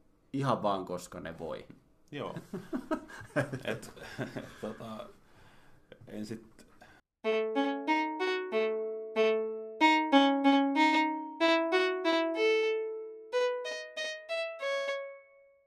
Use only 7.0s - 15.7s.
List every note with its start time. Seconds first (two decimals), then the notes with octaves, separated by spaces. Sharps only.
7.25 A3
7.56 C#4
7.88 D#4
8.20 F#4
8.52 A3
9.16 A3
9.81 D#4
10.13 C#4
10.45 C#4
10.76 D#4
11.41 E4
11.73 F#4
12.05 E4
12.37 A4
13.33 B4
13.65 D#5
13.97 D#5
14.29 E5
14.61 C#5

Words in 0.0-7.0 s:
ihan vaan koska ne voi. Joo. et, et, tota, en sitten